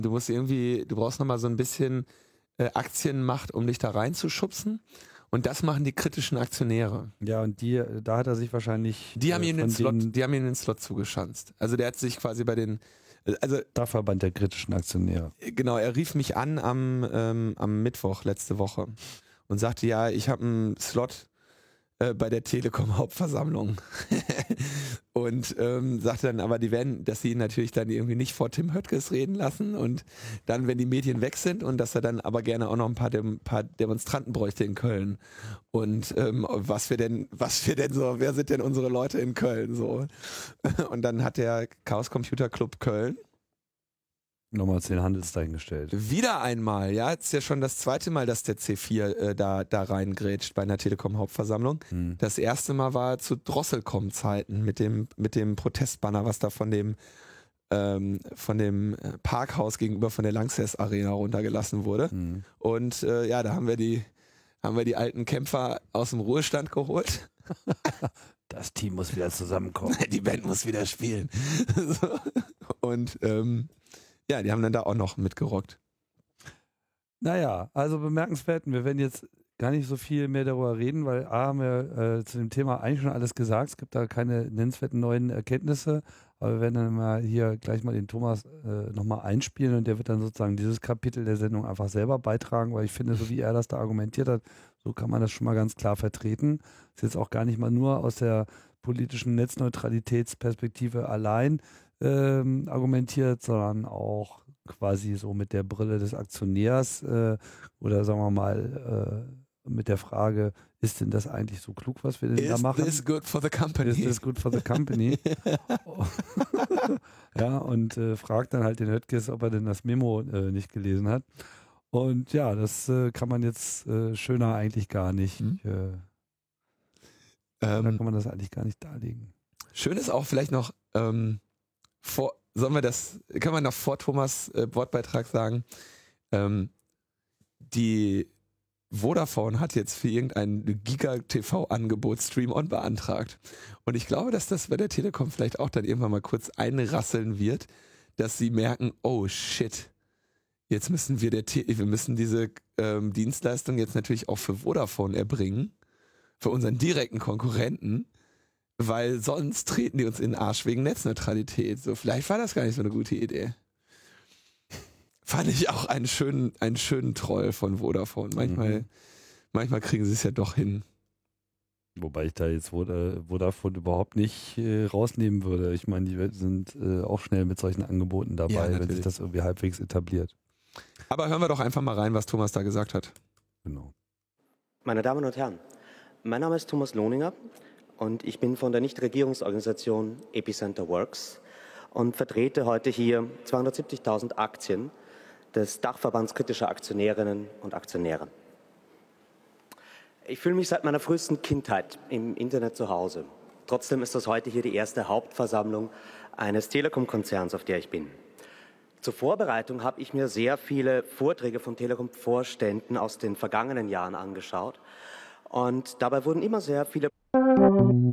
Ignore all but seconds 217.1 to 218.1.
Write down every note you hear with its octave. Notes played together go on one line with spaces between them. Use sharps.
C4
G3
B2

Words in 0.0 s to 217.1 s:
du musst irgendwie, du brauchst nochmal so ein bisschen äh, Aktienmacht, um dich da reinzuschubsen. Und das machen die kritischen Aktionäre. Ja, und die, da hat er sich wahrscheinlich. Die haben äh, ihm den Slot, die haben ihm den Slot zugeschanzt. Also der hat sich quasi bei den, also Dachverband der kritischen Aktionäre. Genau, er rief mich an am ähm, am Mittwoch letzte Woche und sagte, ja, ich habe einen Slot äh, bei der Telekom Hauptversammlung und ähm, sagte dann aber, die werden, dass sie ihn natürlich dann irgendwie nicht vor Tim Höttges reden lassen und dann, wenn die Medien weg sind und dass er dann aber gerne auch noch ein paar, Dem paar Demonstranten bräuchte in Köln. Und ähm, was wir denn, was wir denn so, wer sind denn unsere Leute in Köln so? Und dann hat der Chaos Computer Club Köln nochmal den Handels dahingestellt. Wieder einmal, ja, jetzt ist ja schon das zweite Mal, dass der C4 äh, da, da reingrätscht bei einer Telekom-Hauptversammlung. Hm. Das erste Mal war zu Drosselkom-Zeiten mit dem, mit dem Protestbanner, was da von dem ähm, von dem äh, Parkhaus gegenüber von der Lanxess Arena runtergelassen wurde. Hm. Und äh, ja, da haben wir die haben wir die alten Kämpfer aus dem Ruhestand geholt. Das Team muss wieder zusammenkommen. Die Band muss wieder spielen. so. Und ähm, ja, die haben dann da auch noch mitgerockt. Naja, also bemerkenswert. Wir werden jetzt gar nicht so viel mehr darüber reden, weil A haben wir äh, zu dem Thema eigentlich schon alles gesagt. Es gibt da keine nennenswerten neuen Erkenntnisse. Aber wir werden dann mal hier gleich mal den Thomas äh, nochmal einspielen und der wird dann sozusagen dieses Kapitel der Sendung einfach selber beitragen, weil ich finde, so wie er das da argumentiert hat, so kann man das schon mal ganz klar vertreten. Ist jetzt auch gar nicht mal nur aus der politischen Netzneutralitätsperspektive allein ähm, argumentiert, sondern auch quasi so mit der Brille des Aktionärs äh, oder sagen wir mal äh, mit der Frage, ist denn das eigentlich so klug, was wir denn is da machen? Is this good for the company? Is this good for the company? ja, und äh, fragt dann halt den Höttges, ob er denn das Memo äh, nicht gelesen hat. Und ja, das äh, kann man jetzt äh, schöner eigentlich gar nicht. Mhm. Äh, ähm, da kann man das eigentlich gar nicht darlegen. Schön ist auch vielleicht noch, ähm, vor, sollen wir das, kann man noch vor Thomas äh, Wortbeitrag sagen, ähm, die Vodafone hat jetzt für irgendein Giga-TV-Angebot Stream-On beantragt. Und ich glaube, dass das bei der Telekom vielleicht auch dann irgendwann mal kurz einrasseln wird, dass sie merken, oh shit, jetzt müssen wir der, T wir müssen diese ähm, Dienstleistung jetzt natürlich auch für Vodafone erbringen, für unseren direkten Konkurrenten weil sonst treten die uns in den Arsch wegen Netzneutralität. So, vielleicht war das gar nicht so eine gute Idee. Fand ich auch einen schönen, einen schönen Troll von Vodafone. Manchmal, mhm. manchmal kriegen sie es ja doch hin. Wobei ich da jetzt Vodafone überhaupt nicht äh, rausnehmen würde. Ich meine, die sind äh, auch schnell mit solchen Angeboten dabei, ja, wenn sich das irgendwie halbwegs etabliert. Aber hören wir doch einfach mal rein, was Thomas da gesagt hat. Genau. Meine Damen und Herren, mein Name ist Thomas Lohninger und ich bin von der Nichtregierungsorganisation Epicenter Works und vertrete heute hier 270.000 Aktien des Dachverbands kritischer Aktionärinnen und Aktionäre. Ich fühle mich seit meiner frühesten Kindheit im Internet zu Hause. Trotzdem ist das heute hier die erste Hauptversammlung eines Telekom-Konzerns, auf der ich bin. Zur Vorbereitung habe ich mir sehr viele Vorträge von Telekom-Vorständen aus den vergangenen Jahren angeschaut und dabei wurden immer sehr viele